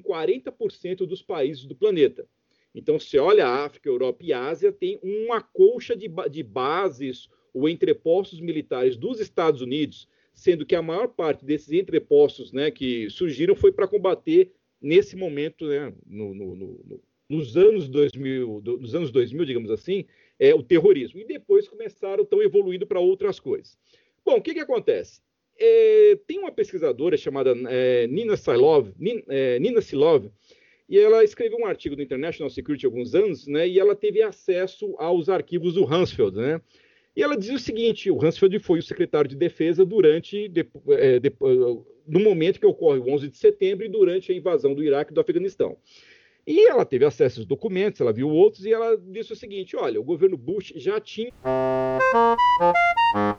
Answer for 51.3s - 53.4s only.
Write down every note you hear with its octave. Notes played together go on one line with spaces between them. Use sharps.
C3
C5
A#3
B5
F3
F5
A#5
G#2